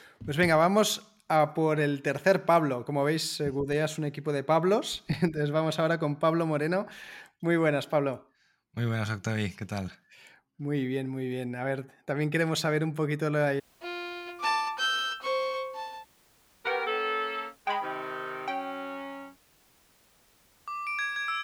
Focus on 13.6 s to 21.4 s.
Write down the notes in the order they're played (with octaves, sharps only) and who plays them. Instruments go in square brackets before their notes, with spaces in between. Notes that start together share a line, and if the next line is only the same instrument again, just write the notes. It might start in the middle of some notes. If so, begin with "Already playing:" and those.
[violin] F4
A5 D6
E6 G6
C5 C#6
A5
[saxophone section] B2 G4 A#4 [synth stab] B4 F#5 G5
[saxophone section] A#3 C#4 A4
[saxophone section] G#3 [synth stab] G5 B5
[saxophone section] C3 D#3
[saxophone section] F#3 C#4 [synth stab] G5
[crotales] D6
D7
G#6
G#6
E6